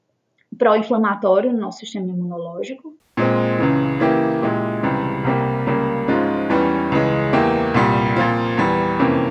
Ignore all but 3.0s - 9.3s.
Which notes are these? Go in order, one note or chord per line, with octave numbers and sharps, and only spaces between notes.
A#2 G#3 C4
C#2 C#3 E3
C#3 E3 A#3 E4 G4
A#2 G#3 E4 G4
C#2 C3 E3 G3
C2 C3 G3 A#3
C#2 C#3 G3 A#3
G#2 F3 G#3 C#4 F4
E2 E3 G3 C#4
C#2 C#3 E3 G#3
E2 E3 A#3 E4 G4
C2 A#2 G3
A#2 F3 C4 F4
E2 E3 G3
F2 C3 E3 A#3 C#4